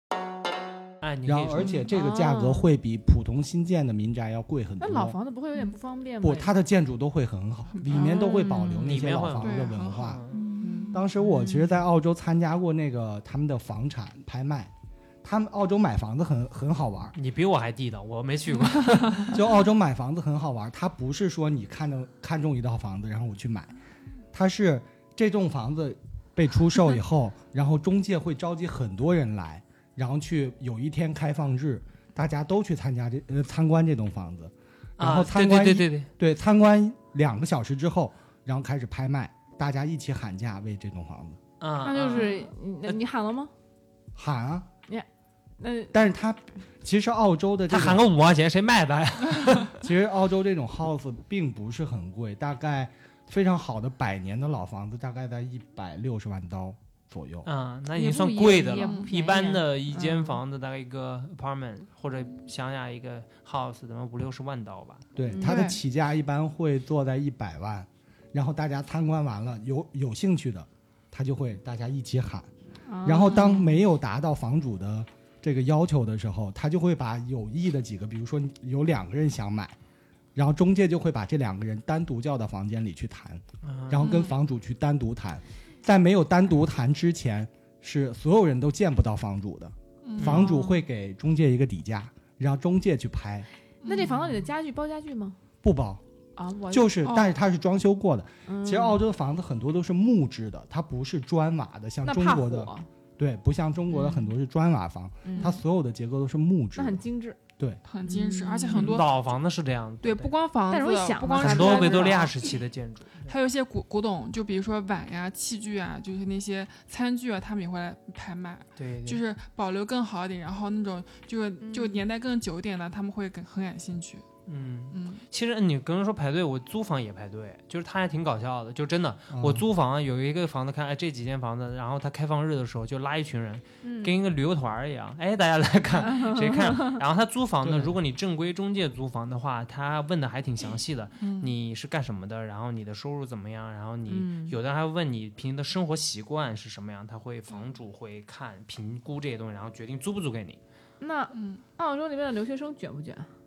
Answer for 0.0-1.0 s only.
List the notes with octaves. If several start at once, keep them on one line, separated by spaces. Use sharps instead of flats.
F#3
F3
F#3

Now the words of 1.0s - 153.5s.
然后而且这个价格哦。会比普通新建的民宅要贵很多。那老房子不会有点不方便吗？不，它的建筑都会很好，里面都会保留那些老房子的文化。嗯。当时我其实，在澳洲参加过那个他们的房产拍卖，他们澳洲买房子很很好玩儿，你比我还地道，我没去过。就澳洲买房子很好玩儿，它不是说你看中看中一套房子然后我去买，它是这栋房子被出售以后，然后中介会召集很多人来，然后去有一天开放日，大家都去参加这呃参观这栋房子，然后啊，参观一对对对。对对参观两个小时之后，然后开始拍卖，大家一起喊价为这栋房子。对，啊，那就是啊你你喊了吗？喊啊，那但是他其实澳洲的这种他喊个五毛钱，谁卖的？呀？其实澳洲这种 house 并不是很贵，大概 非常好的百年的老房子大概在一百六十万刀左右。啊，那已也经算贵的了一般的一间嗯房子大概一个 apartment 或者乡下一个 house，怎么五六十万刀吧？对，嗯它的起价一般会做在一百万，然后大家参观完了，有有兴趣的，他就会大家一起喊。啊然后当没有达到房主的这个要求的时候，他就会把有意的几个，比如说有两个人想买，然后中介就会把这两个人单独叫到房间里去谈，嗯然后跟嗯房主去单独谈。在没有单独谈之前，是所有人都见不到房主的，嗯房主会给中介一个底价，让中介去拍，那这房子里的家具包家具吗？不包，啊，我就是哦但是它是装修过的。嗯其实澳洲的房子很多都是木质的，它不是砖瓦的，像中国的火，对，不像中国的嗯很多是砖瓦房，嗯它所有的结构都是木质的那很。精致。对，很精致，嗯。而且很多老房子是这样子的，对，不光房子不光很多维多利亚时期的建筑。还有一些古古董，就比如说碗呀、器具啊，就是那些餐具啊，他们也会来拍卖，对，就是保留更好一点，然后那种就是就嗯年代更久一点的，他们会更很感兴趣。嗯，嗯，其实你刚刚说排队，我租房也排队，就是他还挺搞笑的，就真的，嗯。我租房有一个房子看，哎，这几间房子，然后他开放日的时候就拉一群人，嗯。跟一个旅游团儿一样，哎，大家来看 谁看。然后他租房呢，如果你正规中介租房的话，他问的还挺详细的，嗯。你是干什么的，然后你的收入怎么样，然后你嗯。有的人还会问你平时的生活习惯是什么样，他会房主会看评估这些东西，然后决定租不租给你。那嗯，澳洲那边的留学生卷不卷？